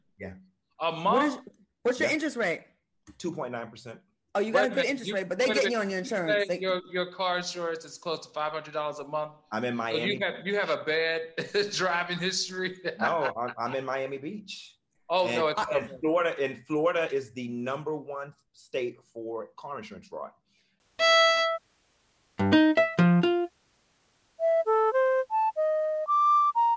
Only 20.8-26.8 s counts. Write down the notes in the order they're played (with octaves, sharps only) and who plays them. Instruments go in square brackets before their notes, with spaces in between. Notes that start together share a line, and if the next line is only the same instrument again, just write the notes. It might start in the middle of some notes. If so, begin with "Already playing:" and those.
[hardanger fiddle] E5
[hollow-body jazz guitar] G2
D#4
E5
F3
F4
[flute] E5
A4
C5
A5
D#5
D6
A#5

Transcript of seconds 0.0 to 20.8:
Yeah. A month. What is, what's your yeah. interest rate? Two point nine percent. Oh, you got a good interest you, rate, but they get you on your insurance. They, your your car insurance is close to five hundred dollars a month. I'm in Miami. So you have you have a bad driving history. no, I'm, I'm, in Miami Beach. Oh and, no, it's uh, and Florida. And Florida is the number one state for car insurance fraud.